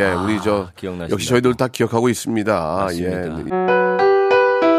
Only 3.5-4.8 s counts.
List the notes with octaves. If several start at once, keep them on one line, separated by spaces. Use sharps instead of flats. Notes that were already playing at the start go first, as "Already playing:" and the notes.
Already playing: F#3
B4
G4
B4
E4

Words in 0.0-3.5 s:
예, 우리 저, 아, 기억나신다. 역시 저희들 다 기억하고 있습니다. 맞습니다.